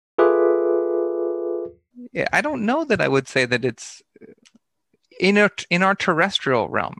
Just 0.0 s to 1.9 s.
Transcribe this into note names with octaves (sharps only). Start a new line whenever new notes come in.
F4 G#4 A4 B4 E5 D6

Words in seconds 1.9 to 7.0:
Yeah, I don't know that I would say that it's in our in our terrestrial realm.